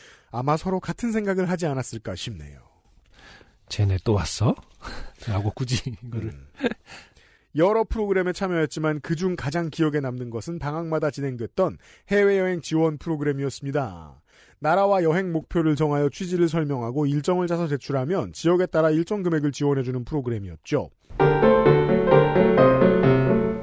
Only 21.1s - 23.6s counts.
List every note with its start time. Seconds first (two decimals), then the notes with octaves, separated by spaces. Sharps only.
21.20 D3 G4 A#4
21.42 A3 A4 C5
21.66 D3 F#4 A4
21.89 F#3 A3
22.07 C5
22.11 D3 G4 A#4
22.35 F#3 A3
22.57 C3 C5 D#5
22.81 F#3 A3
23.03 C3
23.27 F#3 A3